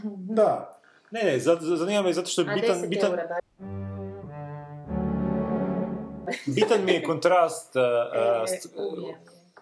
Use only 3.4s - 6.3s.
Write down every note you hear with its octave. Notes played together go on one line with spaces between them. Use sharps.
G2 G3
D3
D2 D#3 F#3 G3 A3 C#4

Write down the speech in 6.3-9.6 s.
bitan mi je kontrast uh, uh, E, st- ubije.